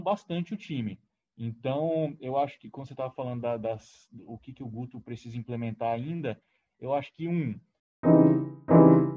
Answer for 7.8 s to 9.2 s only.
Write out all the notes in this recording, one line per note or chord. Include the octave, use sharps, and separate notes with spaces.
C#3 E3 G3 C4 D#4
C#3 E3 G3 C4 D#4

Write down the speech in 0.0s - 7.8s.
bastante o time. Então, eu acho que quando você estava falando da, das, o que, que o Guto precisa implementar ainda, eu acho que, um,